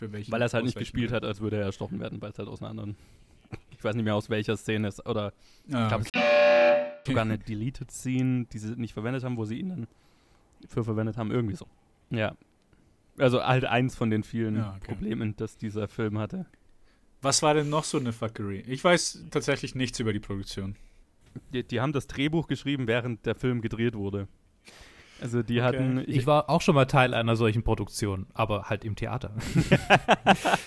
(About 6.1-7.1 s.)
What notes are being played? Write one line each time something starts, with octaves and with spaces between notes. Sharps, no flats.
B3 D5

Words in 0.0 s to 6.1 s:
für welchen. Weil er es halt nicht gespielt hat, als würde er erstochen werden, weil es halt aus einer anderen. Ich weiß nicht mehr aus welcher Szene es oder ah, ich glaube okay.